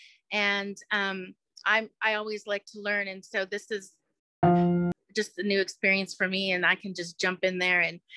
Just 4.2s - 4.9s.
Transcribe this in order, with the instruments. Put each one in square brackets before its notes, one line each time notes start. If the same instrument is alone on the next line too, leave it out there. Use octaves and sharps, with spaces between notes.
[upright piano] F3 F5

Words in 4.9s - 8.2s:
just a new experience for me and I can just jump in there and